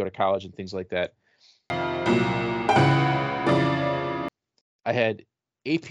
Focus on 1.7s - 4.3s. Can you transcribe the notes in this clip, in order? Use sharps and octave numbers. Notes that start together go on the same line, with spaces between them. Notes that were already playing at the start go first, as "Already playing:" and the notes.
Already playing: F2 C3 D#3 F5
C2 A#2 F#3
G5
C#2 C#3 E3 F#5
F2 C#3 E3 D5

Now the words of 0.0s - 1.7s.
to college and things like that.